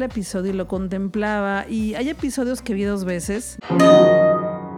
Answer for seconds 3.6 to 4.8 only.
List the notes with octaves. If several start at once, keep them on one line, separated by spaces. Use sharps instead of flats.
C#3 F3
D#5
D#3 F#3